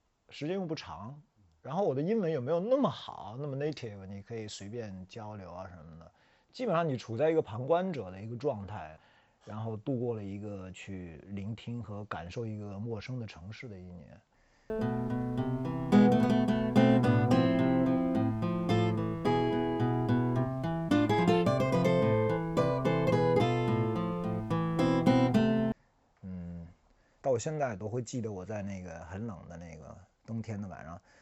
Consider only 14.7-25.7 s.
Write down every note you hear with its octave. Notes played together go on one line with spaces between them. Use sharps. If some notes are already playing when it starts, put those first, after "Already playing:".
Already playing: A3
B2
B2
C3
E3
B2 G#3 B3
A3
B2 B3
A3
B2 A3
B2 A3 C4
A2 B3 D4
F3 C4 E4
C3
F3
A2
F3
A2 F4 A4
E3
B2 E4 G#4
B2
B2
B2
C3
E3
A2 D4 F4
E4 G#4
F3
F4 A4
C3 D5
C5
F3 B4
A4 C5
A2
E3
C3 B4 D5
E3 A4 C5
C5
B2 G#4 B4
G#4
B2 F4 A4
A2
F3
A2
E3
B2 C4 E4
B2 C4 E4
C3 A3